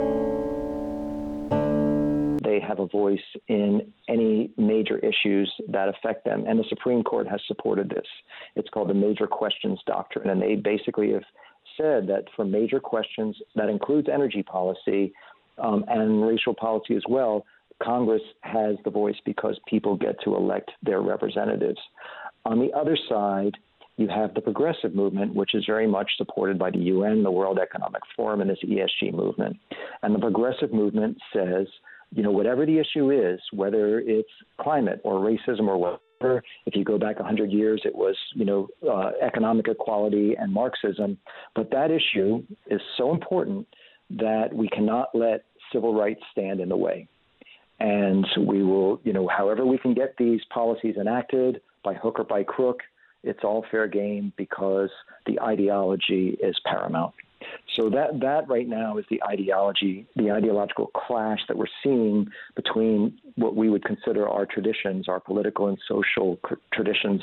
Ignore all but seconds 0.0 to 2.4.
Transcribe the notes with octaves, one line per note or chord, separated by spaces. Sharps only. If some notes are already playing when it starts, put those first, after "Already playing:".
Already playing: D2 D3 A3 C#4
D2 D3 A3 D4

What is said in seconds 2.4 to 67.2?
they have a voice in any major issues that affect them. And the Supreme Court has supported this. It's called the Major Questions Doctrine, and they basically have said that for major questions, that includes energy policy um, and racial policy as well, Congress has the voice because people get to elect their representatives. On the other side, you have the progressive movement, which is very much supported by the UN, the World Economic Forum, and this ESG movement. And the progressive movement says, you know, whatever the issue is, whether it's climate or racism or whatever, if you go back 100 years, it was, you know, uh, economic equality and Marxism. But that issue is so important that we cannot let civil rights stand in the way. And we will, you know, however we can get these policies enacted by hook or by crook, it's all fair game because the ideology is paramount. So that that right now is the ideology, the ideological clash that we're seeing between what we would consider our traditions, our political and social traditions